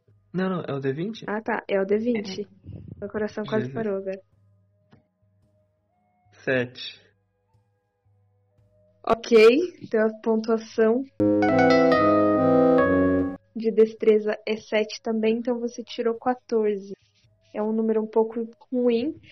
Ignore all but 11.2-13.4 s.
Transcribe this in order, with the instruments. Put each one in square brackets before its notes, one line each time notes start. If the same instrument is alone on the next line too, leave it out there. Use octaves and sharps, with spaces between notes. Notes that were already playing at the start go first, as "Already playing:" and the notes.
Already playing: [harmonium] G#2
[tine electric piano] F#5
[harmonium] E3 C4 [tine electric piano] E5
[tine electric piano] F#5
E5
[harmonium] G#2 [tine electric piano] D#5
[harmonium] E3 C4
[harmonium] F#2 [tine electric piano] C#5